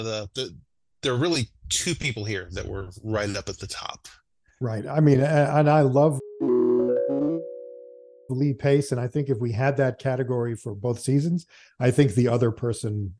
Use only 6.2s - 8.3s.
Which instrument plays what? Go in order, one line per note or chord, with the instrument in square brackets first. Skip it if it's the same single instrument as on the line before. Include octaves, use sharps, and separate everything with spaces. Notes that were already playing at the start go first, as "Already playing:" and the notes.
Already playing: [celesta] G#4
[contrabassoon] C#3 [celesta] E4
[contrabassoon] B2 [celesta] F#4
[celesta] E4
F#4
C#5
B4
C#5
[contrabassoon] C#3
D3
E3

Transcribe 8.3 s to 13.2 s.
Lee Pace, and I think if we had that category for both seasons, I think the other person